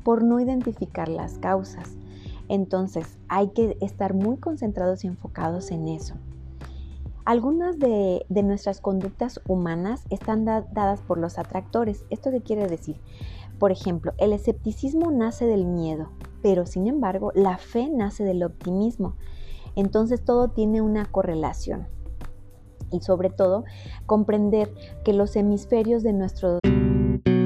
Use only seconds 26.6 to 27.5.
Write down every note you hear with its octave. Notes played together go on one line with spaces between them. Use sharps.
C#2 B2 G3
B2 F#3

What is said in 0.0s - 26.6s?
por no identificar las causas. Entonces hay que estar muy concentrados y enfocados en eso. Algunas de, nuestras conductas humanas están dadas por los atractores. ¿Esto qué quiere decir? Por ejemplo, el escepticismo nace del miedo, pero sin embargo la fe nace del optimismo. Entonces todo tiene una correlación. Y sobre todo, comprender que los hemisferios de nuestro